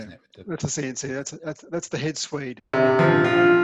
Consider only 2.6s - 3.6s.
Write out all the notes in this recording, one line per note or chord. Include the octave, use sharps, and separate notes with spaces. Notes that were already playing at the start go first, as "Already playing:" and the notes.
C3
F3
F4